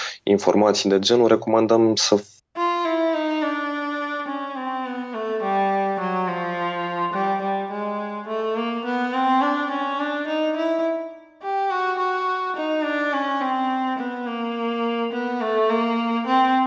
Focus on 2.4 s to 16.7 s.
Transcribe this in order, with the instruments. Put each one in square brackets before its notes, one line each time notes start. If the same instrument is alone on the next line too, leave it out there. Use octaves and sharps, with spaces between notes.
[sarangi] F4
E4
D#4
D4
C#4
C4
B3
A3
G3
F#3
F3
G3
G3
G#3
A3
A#3
B3
C4
D4
C#4
D4
D#4
E4
G4
F#4
F#4
D#4
D4
C#4
C4
B3
A#3
B3
A3
A#3
C4